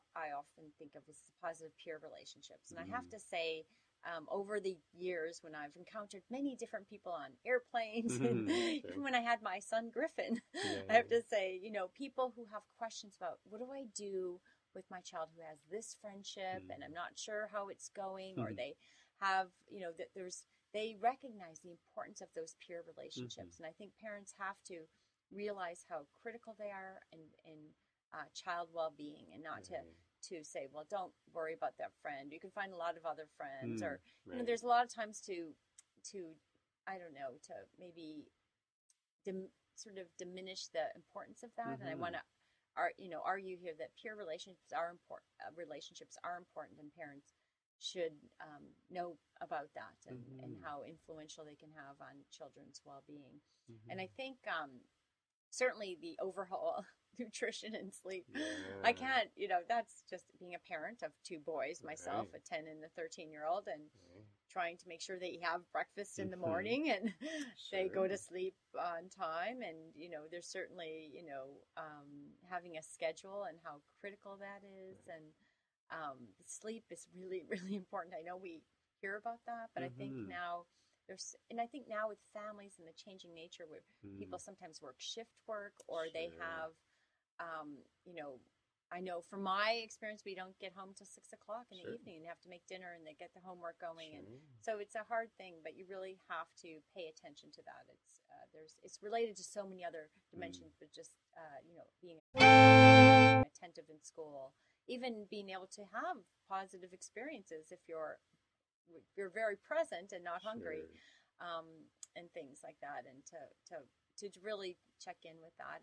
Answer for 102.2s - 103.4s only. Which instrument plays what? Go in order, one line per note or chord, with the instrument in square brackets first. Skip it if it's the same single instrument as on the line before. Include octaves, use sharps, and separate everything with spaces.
[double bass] A2 C4 [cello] A4 G5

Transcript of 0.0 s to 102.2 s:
I often think of is positive peer relationships and I have mm-hmm. to say um, over the years when I've encountered many different people on airplanes, mm-hmm, even when I had my son Griffin, yeah, I have to say, you know, people who have questions about what do I do with my child who has this friendship mm-hmm. and I'm not sure how it's going, mm-hmm. or they have, you know, that there's they recognize the importance of those peer relationships, mm-hmm. and I think parents have to realize how critical they are in in uh, child well being, and not to to say, well, don't worry about that friend. You can find a lot of other friends, mm, or right. you know, there's a lot of times to to I don't know to maybe dim, sort of diminish the importance of that. Mm-hmm. And I mm-hmm. want to are you know argue here that peer relationships are important. Uh, relationships are important, and parents should um, know about that and, mm-hmm. and how influential they can have on children's well-being. Mm-hmm. And I think um, certainly the overhaul nutrition and sleep. Yeah. I can't, you know, that's just being a parent of two boys, myself, right. a 10 and a 13 year old. And, trying to make sure they have breakfast in the Mhm. morning and they go to sleep on time and you know there's certainly you know um, having a schedule and how critical that is and um, sleep is really really important i know we hear about that but i think Mhm. now there's and i think now with families and the changing nature where Mm. people sometimes work shift work or they have um, you know i know from my experience we don't get home till six o'clock in Sure. the evening and have to make dinner and they get the homework going and so it's a hard thing but you really have to pay attention to that it's uh, there's it's related to so many other dimensions but just uh, you know being